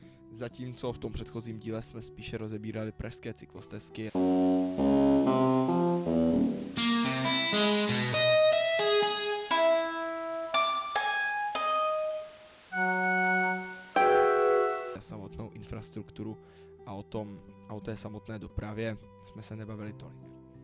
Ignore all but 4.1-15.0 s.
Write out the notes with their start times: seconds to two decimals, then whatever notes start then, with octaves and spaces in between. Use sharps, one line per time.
4.14 F#2
4.78 C#2
5.26 C3
5.68 F3
6.06 E2
6.32 D#1
6.77 A#3
7.05 C3
7.25 E4
7.53 G#3
7.89 B2
8.15 D#5
8.53 E5
8.80 G#4
9.03 G#4
9.51 E4
10.54 D6
10.95 G#5
11.55 D#5
12.73 F#3 F#5
13.96 F#4 G#4 B4 E5 G5